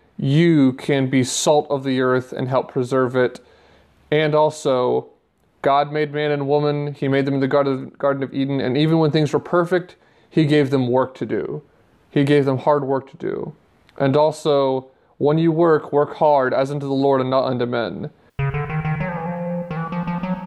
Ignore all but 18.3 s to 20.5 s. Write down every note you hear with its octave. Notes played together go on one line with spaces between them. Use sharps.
C#3
D3
D#3
D#3
F#3
F3
E3
F3
D#3
E3
F3
F3
F#3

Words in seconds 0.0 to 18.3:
you can be salt of the earth and help preserve it. And also, God made man and woman, He made them in the Garden of Eden, and even when things were perfect, He gave them work to do. He gave them hard work to do. And also, when you work, work hard as unto the Lord and not unto men.